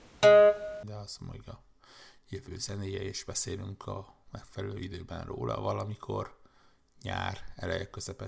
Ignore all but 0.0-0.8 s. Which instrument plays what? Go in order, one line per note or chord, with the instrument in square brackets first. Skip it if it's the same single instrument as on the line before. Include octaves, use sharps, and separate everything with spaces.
[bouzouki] G#3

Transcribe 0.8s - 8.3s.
de azt mondjuk a jövő zenéje, és beszélünk a megfelelő időben róla valamikor nyár eleje közepe